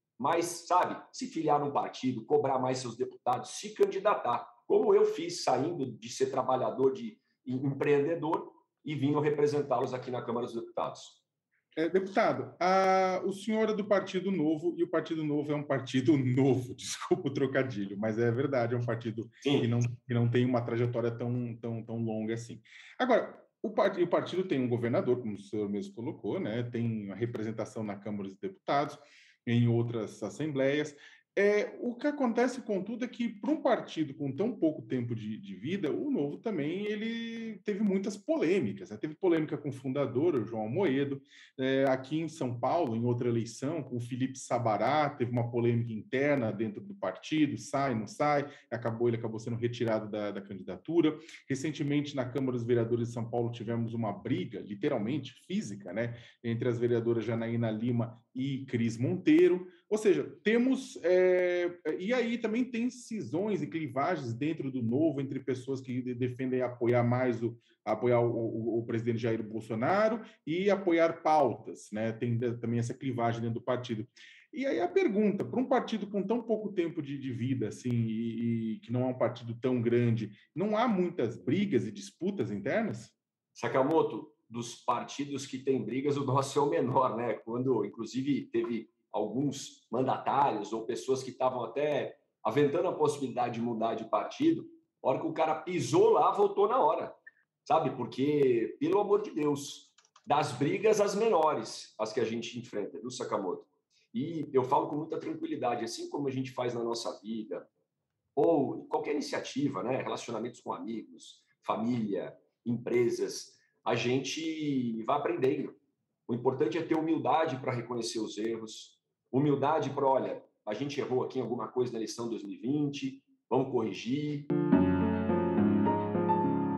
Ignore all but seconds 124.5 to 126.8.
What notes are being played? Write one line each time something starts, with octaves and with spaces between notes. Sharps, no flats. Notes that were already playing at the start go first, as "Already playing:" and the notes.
Already playing: D3 F3
F#2
A3
F3
G#2
G#3 A#5
F3
A5
C#3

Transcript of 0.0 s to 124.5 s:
mas, sabe, se filiar num partido, cobrar mais seus deputados, se candidatar, como eu fiz saindo de ser trabalhador, de empreendedor, e vim representá-los aqui na Câmara dos Deputados. É, deputado, a, o senhor é do Partido Novo e o Partido Novo é um partido novo, desculpa o trocadilho, mas é verdade, é um partido que não, que não tem uma trajetória tão, tão, tão longa assim. Agora, o, part, o partido tem um governador, como o senhor mesmo colocou, né, tem uma representação na Câmara dos Deputados, em outras assembleias, é, o que acontece, contudo, é que para um partido com tão pouco tempo de, de, vida, o Novo também ele teve muitas polêmicas. Né? Teve polêmica com o fundador, o João Moedo, é, aqui em São Paulo, em outra eleição, com o Felipe Sabará, teve uma polêmica interna dentro do partido, sai, não sai, acabou, ele acabou sendo retirado da, da candidatura. Recentemente, na Câmara dos Vereadores de São Paulo, tivemos uma briga, literalmente física, né, entre as vereadoras Janaína Lima e Cris Monteiro. Ou seja, temos. É, e aí também tem cisões e clivagens dentro do novo entre pessoas que defendem apoiar mais o apoiar o, o, o, presidente Jair Bolsonaro e apoiar pautas, né? Tem também essa clivagem dentro do partido. E aí a pergunta, para um partido com tão pouco tempo de, de vida, assim, e, e, que não é um partido tão grande, não há muitas brigas e disputas internas? Sakamoto, dos partidos que têm brigas, o nosso é o menor, né? Quando, inclusive, teve alguns mandatários ou pessoas que estavam até aventando a possibilidade de mudar de partido, a hora que o cara pisou lá, voltou na hora, sabe? Porque, pelo amor de Deus, das brigas as menores, as que a gente enfrenta, viu, Sakamoto? E eu falo com muita tranquilidade, assim como a gente faz na nossa vida, ou qualquer iniciativa, né? Relacionamentos com amigos, família, empresas, a gente vai aprendendo. O importante é ter humildade para reconhecer os erros, Humildade para, olha, a gente errou aqui em alguma coisa na eleição 2020, vamos corrigir,